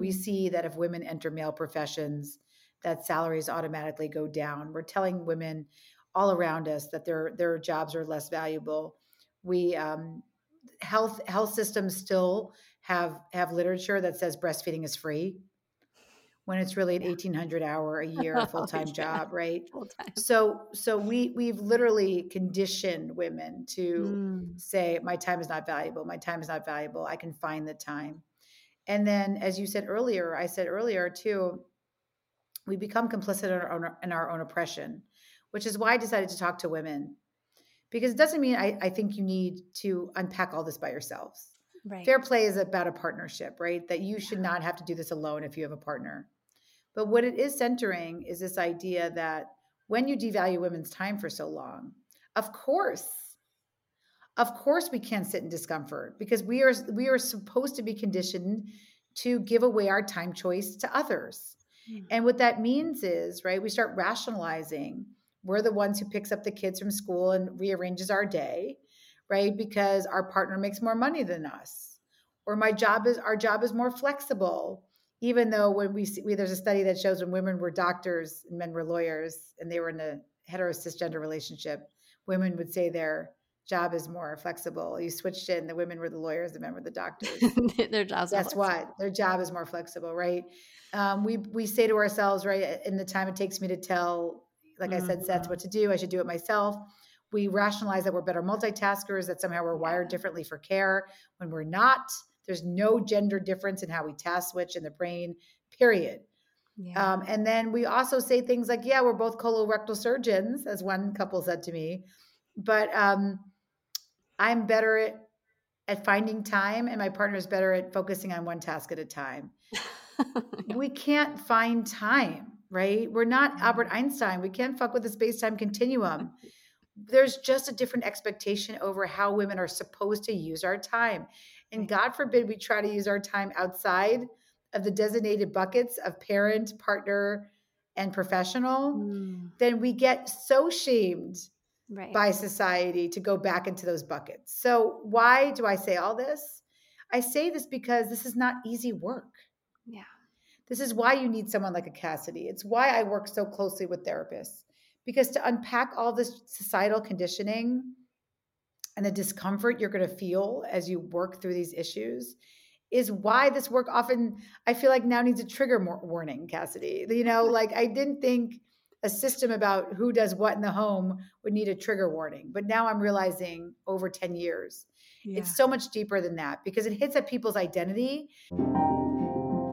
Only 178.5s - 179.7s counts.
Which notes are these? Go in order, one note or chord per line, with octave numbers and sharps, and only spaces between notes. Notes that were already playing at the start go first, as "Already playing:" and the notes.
Already playing: F2
C3 G3 D4
F2 G5 A#5
C3 G3 D4
C3
F3 C4
C3
F3 C4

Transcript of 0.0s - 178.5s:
We see that if women enter male professions that salaries automatically go down. We're telling women all around us that their their jobs are less valuable. We um, health health systems still have have literature that says breastfeeding is free when it's really an 1800 hour a year full-time Yeah. job right Full time. so so we we've literally conditioned women to Mm. say my time is not valuable my time is not valuable i can find the time and then as you said earlier i said earlier too we become complicit in our own, in our own oppression which is why i decided to talk to women because it doesn't mean I, I think you need to unpack all this by yourselves Right. fair play is about a partnership right? That you should not have to do this alone if you have a partner. But what it is centering is this idea that when you devalue women's time for so long of course of course we can't sit in discomfort because we are we are supposed to be conditioned to give away our time choice to others. Mm. and what that means is right we start rationalizing. We're the ones who picks up the kids from school and rearranges our day right because our partner makes more money than us or my job is our job is more flexible even though when we see we, there's a study that shows when women were doctors and men were lawyers and they were in a hetero cisgender relationship women would say their job is more flexible you switched it and the women were the lawyers the men were the doctors Their jobs. Guess what? Their job is more flexible, right? Um, we we say to ourselves, right, in the time it takes me to tell, like I said, Seth, Mhm. what to do. I should do it myself. We rationalize that we're better multitaskers, that somehow we're wired differently for care when we're not. There's no gender difference in how we task switch in the brain, period. Yeah. Um, and then we also say things like, yeah, we're both colorectal surgeons, as one couple said to me. But um, I'm better at, at finding time, and my partner is better at focusing on one task at a time. we can't find time, right? We're not Albert Einstein. We can't fuck with the space time continuum. There's just a different expectation over how women are supposed to use our time. And God forbid we try to use our time outside of the designated buckets of parent, partner, and professional, mm. then we get so shamed right. by society to go back into those buckets. So, why do I say all this? I say this because this is not easy work. Yeah. This is why you need someone like a Cassidy. It's why I work so closely with therapists because to unpack all this societal conditioning and the discomfort you're going to feel as you work through these issues is why this work often I feel like now needs a trigger warning, Cassidy. You know, like I didn't think a system about who does what in the home would need a trigger warning, but now I'm realizing over 10 years, yeah. it's so much deeper than that because it hits at people's identity